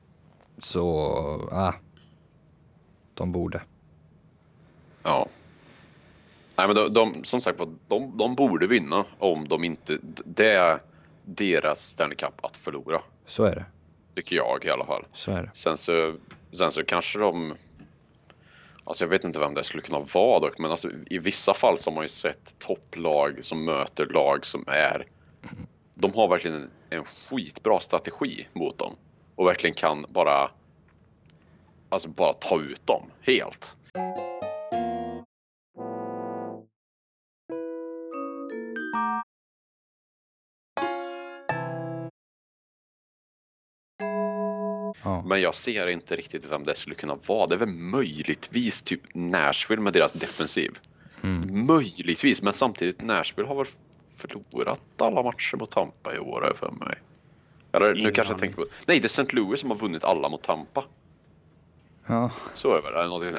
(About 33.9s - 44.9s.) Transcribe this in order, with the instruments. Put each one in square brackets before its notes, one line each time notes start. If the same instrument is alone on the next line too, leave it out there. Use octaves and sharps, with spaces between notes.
[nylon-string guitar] F#3 [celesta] C#5 F#5 G#5
[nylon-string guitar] F4 C5
A4 D#5
[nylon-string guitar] E2 A#3 F4 [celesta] F5
[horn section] A2 F3 G3 B3
[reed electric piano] E4 B4
[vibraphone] C#4 C#5 D#6
A#3 F4 A4
[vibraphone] D#4 F#4 [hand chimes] G6
[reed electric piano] A3 [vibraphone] F#5 [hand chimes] A#5 D6 G6
[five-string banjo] C#4 [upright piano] F4 G#5
[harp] C3 E4 [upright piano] E3 [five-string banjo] A5
[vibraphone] G3 G#4 E5 B5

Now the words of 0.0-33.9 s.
så, ah. De borde. Ja. Nej men de, de som sagt de, de borde vinna om de inte... Det är deras Stanley Cup att förlora. Så är det. Tycker jag i alla fall. Så är det. Sen så, sen så kanske de... Alltså jag vet inte vem det skulle kunna vara dock, men alltså, i vissa fall så har man ju sett topplag som möter lag som är... De har verkligen en, en skitbra strategi mot dem. Och verkligen kan bara... Alltså bara ta ut dem helt.